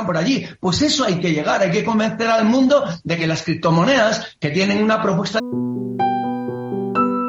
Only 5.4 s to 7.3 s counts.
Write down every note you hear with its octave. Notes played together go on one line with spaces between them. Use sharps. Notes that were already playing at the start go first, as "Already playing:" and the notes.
Already playing: B3
B2
G3
B2 G5
B3
B2
G3
B3 E6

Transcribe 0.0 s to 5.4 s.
por allí. Pues eso hay que llegar, hay que convencer al mundo de que las criptomonedas, que tienen una propuesta